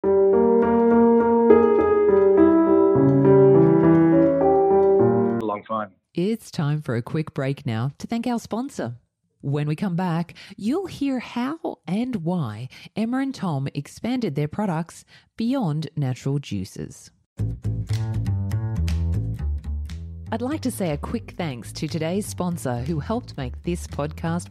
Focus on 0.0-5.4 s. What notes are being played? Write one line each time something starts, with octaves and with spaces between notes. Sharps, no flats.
G3
A#3
A#3
A#3
A#3
G#4
G#4
G3
E4
G3
C#3
G3
E3
E3
C#4
G4
G3
A#2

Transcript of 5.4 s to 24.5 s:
along fine. It's time for a quick break now to thank our sponsor. When we come back, you'll hear how and why Emma and Tom expanded their products beyond natural juices. I'd like to say a quick thanks to today's sponsor who helped make this podcast